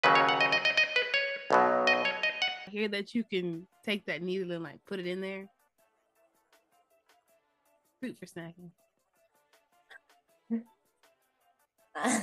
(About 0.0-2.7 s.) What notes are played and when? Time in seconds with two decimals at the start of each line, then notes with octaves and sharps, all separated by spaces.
0.04 D#2 C#3 F#3 B4
0.15 C#5
0.29 F#5
0.41 D#5
0.52 D#5
0.65 D#5
0.77 D#5
0.96 B4
1.14 C#5
1.50 B1 B2 F#3
1.87 D#5
2.05 C#5
2.23 D#5
2.42 F#5